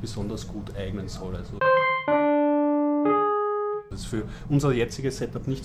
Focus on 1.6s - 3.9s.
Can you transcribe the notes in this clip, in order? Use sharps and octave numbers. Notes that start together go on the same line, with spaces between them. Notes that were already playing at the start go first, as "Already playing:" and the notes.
C5
C6
D4
G#4